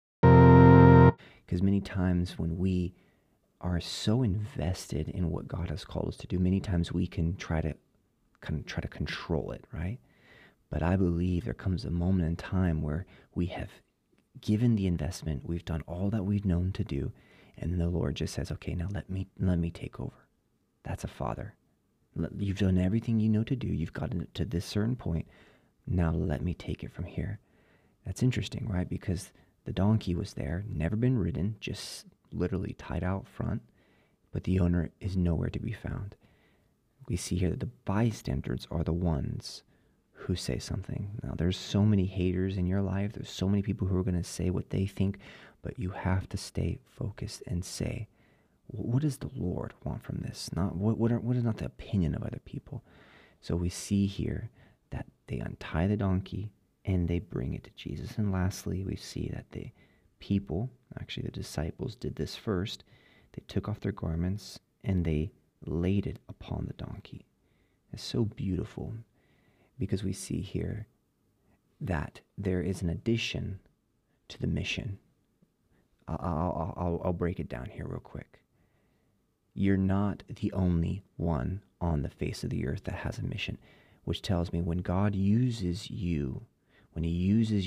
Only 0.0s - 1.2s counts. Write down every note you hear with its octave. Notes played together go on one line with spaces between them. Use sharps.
F2 C3 A#4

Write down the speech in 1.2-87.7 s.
Because many times when we are so invested in what God has called us to do many times we can try to kind of try to control it right? But I believe there comes a moment in time where we have given the investment we've done all that we've known to do and the Lord just says okay now let me let me take over that's a father. You've done everything you know to do. You've gotten to this certain point. Now let me take it from here. That's interesting, right? Because the donkey was there, never been ridden, just literally tied out front, but the owner is nowhere to be found. We see here that the bystanders are the ones who say something. Now, there's so many haters in your life. There's so many people who are going to say what they think, but you have to stay focused and say, what does the Lord want from this? Not what what, are, what is not the opinion of other people. So we see here that they untie the donkey and they bring it to Jesus. And lastly, we see that the people, actually the disciples, did this first. They took off their garments and they laid it upon the donkey. It's so beautiful because we see here that there is an addition to the mission. I'll, I'll, I'll, I'll break it down here real quick you're not the only one on the face of the earth that has a mission, which tells me when God uses you, when He uses